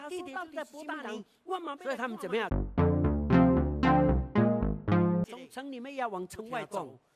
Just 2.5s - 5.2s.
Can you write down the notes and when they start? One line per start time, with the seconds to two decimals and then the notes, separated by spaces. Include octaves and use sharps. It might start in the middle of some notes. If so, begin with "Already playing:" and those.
2.51 G1
2.78 F2 D3
3.04 D2
3.30 C3 F3 C4
3.57 D2
3.83 D3 F3 C4
4.08 C2
4.35 A#2 G#3
4.61 G#1
4.88 G#2 F3